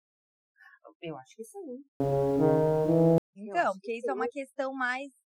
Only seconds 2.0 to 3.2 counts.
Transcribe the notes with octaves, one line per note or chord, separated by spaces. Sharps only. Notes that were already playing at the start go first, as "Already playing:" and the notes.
Already playing: C#3
D#3
E3